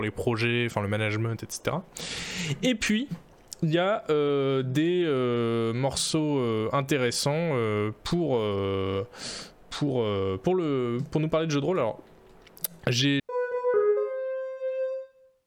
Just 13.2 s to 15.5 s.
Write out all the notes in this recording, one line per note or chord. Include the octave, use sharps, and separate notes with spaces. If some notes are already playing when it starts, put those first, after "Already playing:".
B4
B4
B4
G#4
C5